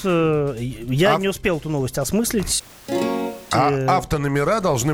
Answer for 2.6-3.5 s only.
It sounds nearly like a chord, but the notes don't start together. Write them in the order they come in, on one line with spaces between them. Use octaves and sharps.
C#4 F4 F#3 F#4 A#3